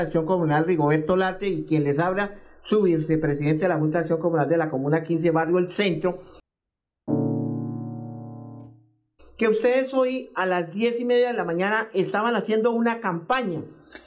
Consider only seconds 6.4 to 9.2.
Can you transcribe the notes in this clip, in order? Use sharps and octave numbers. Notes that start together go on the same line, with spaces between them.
A#2 D3 C#4 D#4